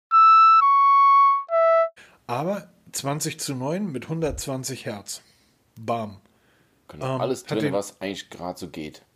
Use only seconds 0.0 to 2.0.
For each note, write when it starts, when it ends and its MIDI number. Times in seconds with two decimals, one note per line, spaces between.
0.13 0.58 88
0.62 1.41 85
1.51 1.84 76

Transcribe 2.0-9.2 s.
aber 20 zu 9 mit 120 Hertz. Bam. Genau, Ähm, alles drin, den- was eigentlich gerade so geht.